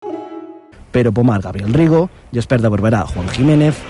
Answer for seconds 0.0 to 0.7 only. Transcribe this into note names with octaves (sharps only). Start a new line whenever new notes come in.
D#4 E4 F#4 G#4